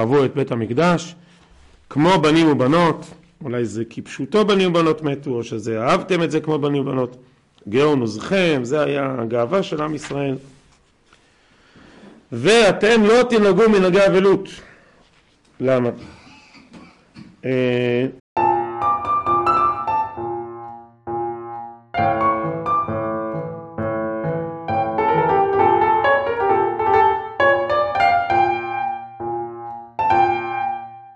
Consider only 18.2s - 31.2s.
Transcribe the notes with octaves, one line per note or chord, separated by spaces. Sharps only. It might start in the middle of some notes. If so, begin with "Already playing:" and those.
A#2 A5
D6
D6
A#2 D6
E6
D6
A5
A#2
A#2
F5
A2 G5
C#6
E3
D6
A2
E3
A2
E3
A2 G5
A4
A#4
E3 A4
G4
G4
A#2 A4
A4
C#5
A#4
G4
A#2 A4
A4
G4
A4
A#2 C#5
D5
G5
F5
A#2 G5
A#2
A5
A#2 G5